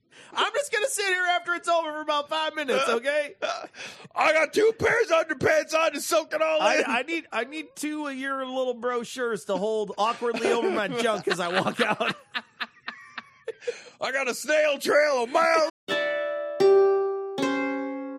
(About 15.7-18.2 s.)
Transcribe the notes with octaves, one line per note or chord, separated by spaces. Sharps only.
E4 D5 E5 F#5
G4
C#4 C5